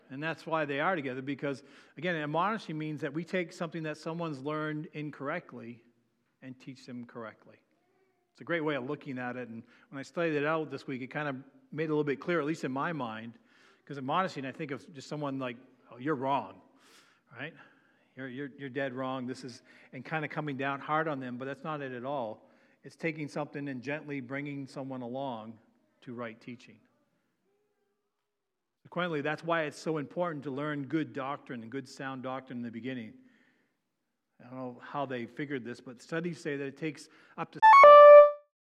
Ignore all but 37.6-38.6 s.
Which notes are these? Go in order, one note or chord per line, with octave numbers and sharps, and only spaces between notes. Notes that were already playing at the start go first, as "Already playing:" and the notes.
A5
C#6
D5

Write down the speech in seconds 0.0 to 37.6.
And that's why they are together, because, again, admonishing means that we take something that someone's learned incorrectly and teach them correctly. It's a great way of looking at it. And when I studied it out this week, it kind of made it a little bit clearer, at least in my mind, because admonishing, I think of just someone like, oh, you're wrong, right? You're, you're, you're dead wrong. This is, and kind of coming down hard on them, but that's not it at all. It's taking something and gently bringing someone along to right teaching. Consequently, that's why it's so important to learn good doctrine and good sound doctrine in the beginning. I don't know how they figured this, but studies say that it takes up to